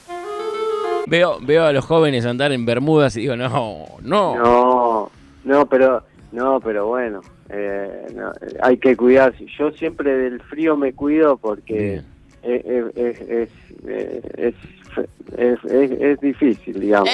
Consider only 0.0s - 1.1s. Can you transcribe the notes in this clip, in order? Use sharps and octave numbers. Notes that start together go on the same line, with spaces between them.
F4
G#4
A4
A4
G#4
F4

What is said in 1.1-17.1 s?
Veo, veo a los jóvenes andar en bermudas y digo, no, no. No, no, pero, no, pero bueno, eh, no, eh, hay que cuidarse. Yo siempre del frío me cuido porque es, es, es, es, eh, es, es- es- es difícil, digamos.